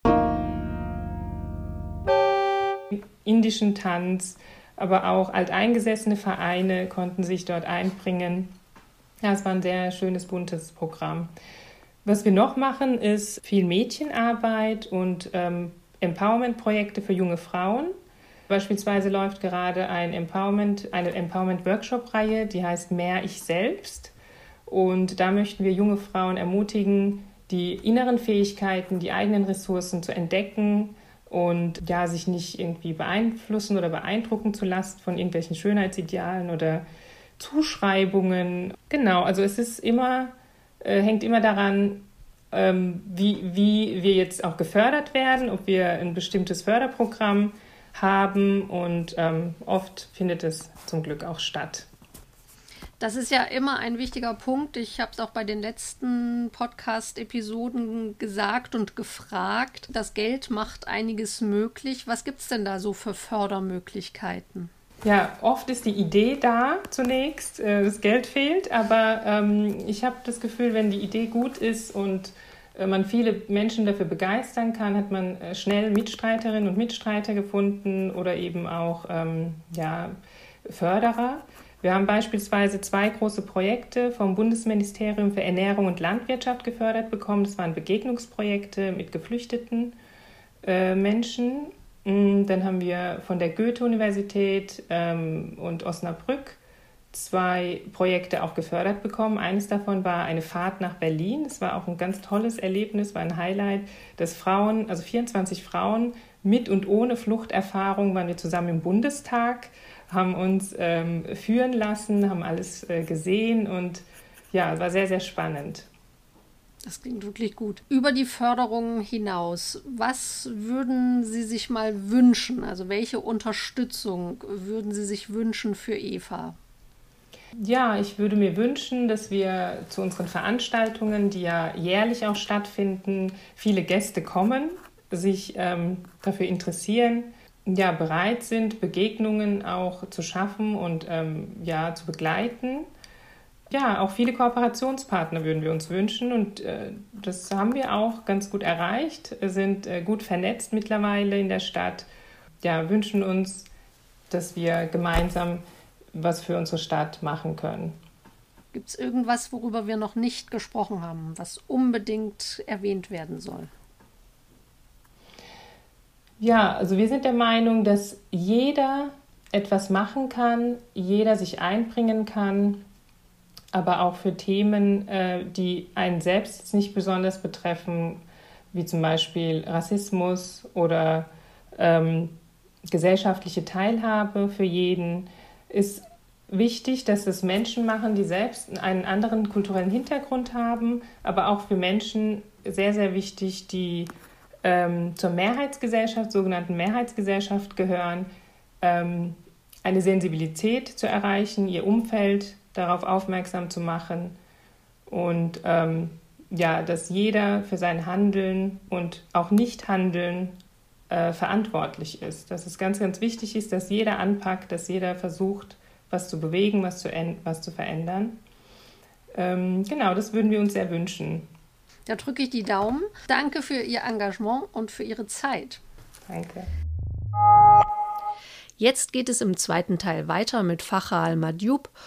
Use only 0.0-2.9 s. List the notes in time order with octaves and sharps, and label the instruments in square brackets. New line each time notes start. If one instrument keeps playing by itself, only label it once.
[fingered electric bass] F#1 D2 F3 [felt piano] A#3 D#4 [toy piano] C#6
[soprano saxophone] G4 [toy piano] A#4 C#5 A5